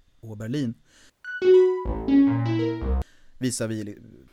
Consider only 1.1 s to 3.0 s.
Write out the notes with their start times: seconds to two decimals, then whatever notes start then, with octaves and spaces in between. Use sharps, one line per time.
1.24 F#6
1.42 F#4
1.54 B5
1.85 A1
2.08 C#4
2.27 A#2
2.45 E4
2.59 A#4
2.82 C2